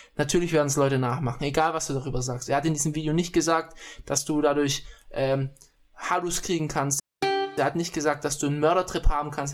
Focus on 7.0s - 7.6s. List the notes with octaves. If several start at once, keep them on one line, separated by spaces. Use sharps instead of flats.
G4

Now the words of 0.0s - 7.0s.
Natürlich werden es Leute nachmachen, egal was du darüber sagst. Er hat in diesem Video nicht gesagt, dass du dadurch ähm, Hallus kriegen kannst.